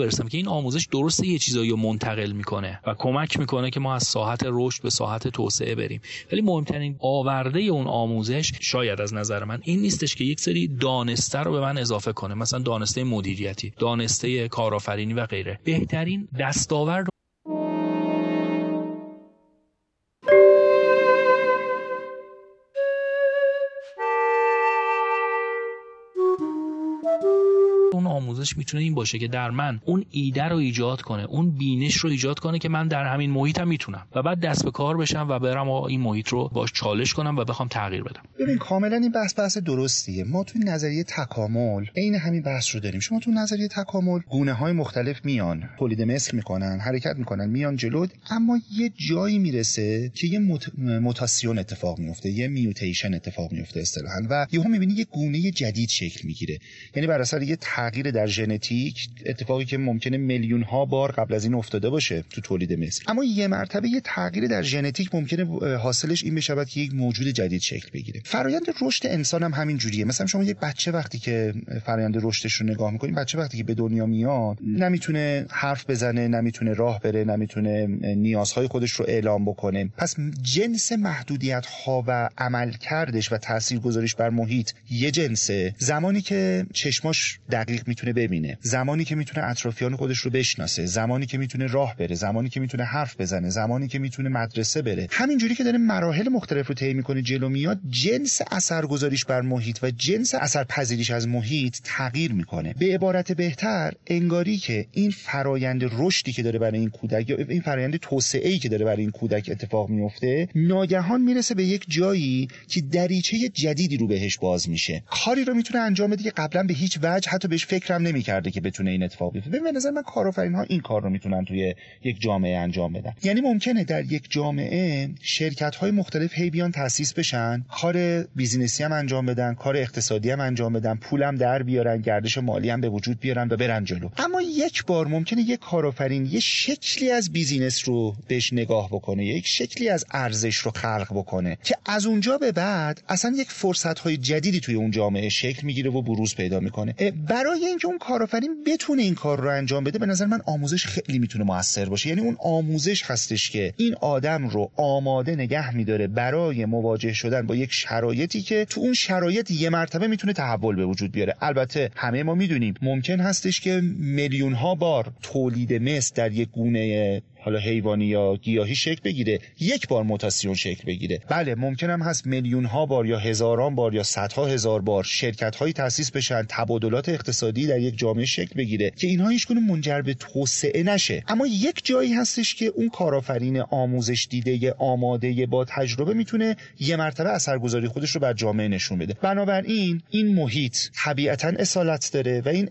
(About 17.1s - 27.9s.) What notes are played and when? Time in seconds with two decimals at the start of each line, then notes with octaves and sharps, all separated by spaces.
17.48 F3 G3 A3 C#4 D#4
20.28 G4 C5 D5
22.75 C#5
23.98 G4 A#4 A5
26.16 F#4
26.40 D#4
27.04 E5
27.22 G4